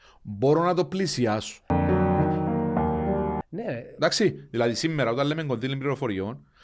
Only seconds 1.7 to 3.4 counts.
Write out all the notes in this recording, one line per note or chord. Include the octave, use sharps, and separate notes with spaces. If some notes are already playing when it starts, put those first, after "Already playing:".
Already playing: F2 D3 A#3
F#3
D#3
A#3
D#2
G3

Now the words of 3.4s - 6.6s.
Ναι, Εντάξει, δηλαδή σήμερα όταν λέμε κονδύλι πληροφοριών,